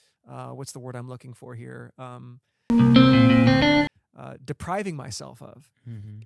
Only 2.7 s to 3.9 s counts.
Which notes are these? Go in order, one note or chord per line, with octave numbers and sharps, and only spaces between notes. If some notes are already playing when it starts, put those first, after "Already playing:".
Already playing: A#3
C2
C2 C4
A#2
A#2
D2 C4
D4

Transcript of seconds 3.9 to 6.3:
uh, depriving myself of Mhm.